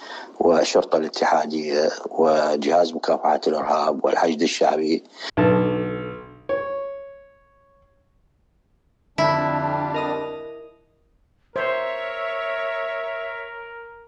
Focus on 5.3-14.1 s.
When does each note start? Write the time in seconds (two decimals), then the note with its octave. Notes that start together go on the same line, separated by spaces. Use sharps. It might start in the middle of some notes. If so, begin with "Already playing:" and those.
5.37 B1 D3 A5
6.49 C#5
9.18 F2 D3 G3 D4 E4 B6
9.94 A#4 D#5 D#6
11.56 A#4 C5 C#5 E5